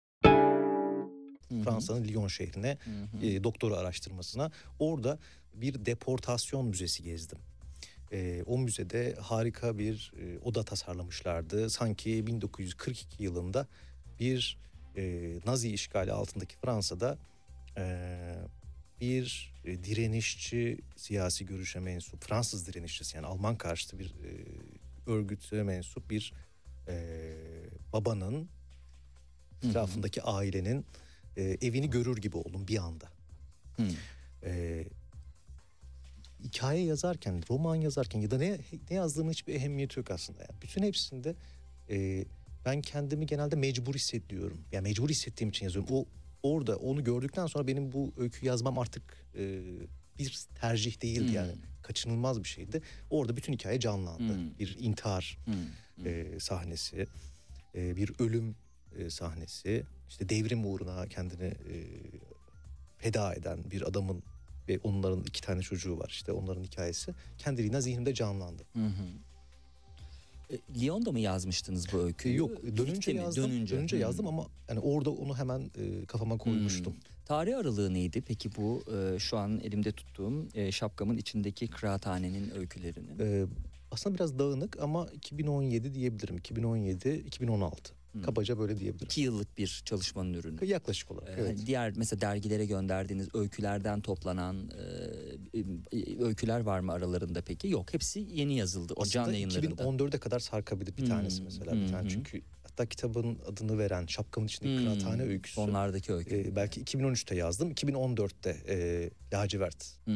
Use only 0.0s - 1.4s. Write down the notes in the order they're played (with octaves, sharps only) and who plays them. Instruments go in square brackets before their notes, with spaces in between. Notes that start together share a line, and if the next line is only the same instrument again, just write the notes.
[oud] C#3 E4 [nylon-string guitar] G3 D4 [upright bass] C#4 [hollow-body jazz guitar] A4 G#5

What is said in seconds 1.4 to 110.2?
Fransa'nın Lyon şehrine e, doktora araştırmasına orada bir deportasyon müzesi gezdim. E, o müzede harika bir e, oda tasarlamışlardı. Sanki 1942 yılında bir e, Nazi işgali altındaki Fransa'da e, bir e, direnişçi siyasi görüşe mensup Fransız direnişçisi yani Alman karşıtı bir e, örgüte mensup bir e, babanın etrafındaki ailenin e, evini görür gibi oldum bir anda. Hı. E, hikaye yazarken, roman yazarken ya da ne, ne yazdığımın hiçbir ehemmiyeti yok aslında. Yani bütün hepsinde e, ben kendimi genelde mecbur hissediyorum. Yani mecbur hissettiğim için yazıyorum. O orada onu gördükten sonra benim bu öykü yazmam artık e, bir tercih değildi Hmm. yani kaçınılmaz bir şeydi. Orada bütün hikaye canlandı. Hmm. Bir intihar Hı. e, sahnesi, e, bir ölüm e, sahnesi, işte devrim uğruna kendini e, feda eden bir adamın ve onların iki tane çocuğu var işte onların hikayesi kendiliğinden zihnimde canlandı. Hı hı. E, Lyon'da mı yazmıştınız bu öyküyü? yok dönünce mi? yazdım, dönünce, Hı. yazdım ama yani orada onu hemen e, kafama koymuştum. Hmm. Tarih aralığı neydi peki bu e, şu an elimde tuttuğum e, şapkamın içindeki kıraathanenin öykülerinin? E, aslında biraz dağınık ama 2017 diyebilirim. 2017, 2016. Hmm. Kabaca böyle diyebilirim. İki yıllık bir çalışmanın ürünü. Yaklaşık olarak. Ee, evet. Diğer mesela dergilere gönderdiğiniz öykülerden toplanan e, e, öyküler var mı aralarında peki? Yok hepsi yeni yazıldı o can Aslında yayınlarında. 2014'e kadar sarkabilir bir Hmm, tanesi mesela bir hmm, tane. hmm. Çünkü hatta kitabın adını veren şapkamın içindeki Hmm, kıraathane öyküsü. Onlardaki öykü. e, belki 2013'te yazdım. 2014'te e, Lacivert Hmm.